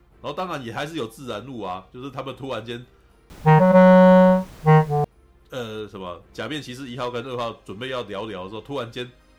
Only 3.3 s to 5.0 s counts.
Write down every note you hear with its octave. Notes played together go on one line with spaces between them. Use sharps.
D#3
F#3
F#3
D#3
D3